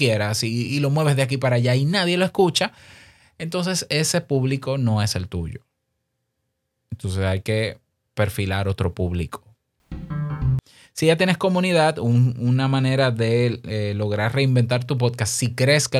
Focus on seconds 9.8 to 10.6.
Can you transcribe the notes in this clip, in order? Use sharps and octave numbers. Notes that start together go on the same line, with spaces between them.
F3
D3
C3
C3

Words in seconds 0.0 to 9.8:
quieras, y, lo mueves de aquí para allá y nadie lo escucha, entonces ese público no es el tuyo. Entonces hay que perfilar otro público.